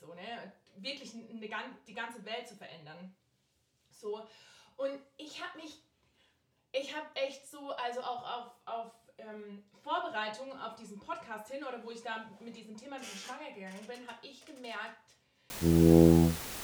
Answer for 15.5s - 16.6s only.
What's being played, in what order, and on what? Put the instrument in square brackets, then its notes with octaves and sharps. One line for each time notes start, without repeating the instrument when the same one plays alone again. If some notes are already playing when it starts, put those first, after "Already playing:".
[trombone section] E2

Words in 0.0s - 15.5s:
So, ne? Wirklich eine, die ganze Welt zu verändern. So. Und ich habe mich, ich habe echt so, also auch auf, auf ähm, Vorbereitung auf diesen Podcast hin oder wo ich da mit diesem Thema ein bisschen schwanger gegangen bin, habe ich gemerkt,